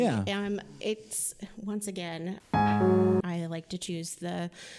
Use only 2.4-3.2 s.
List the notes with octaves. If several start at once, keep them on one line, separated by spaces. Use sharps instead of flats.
G#2 G#5
F#3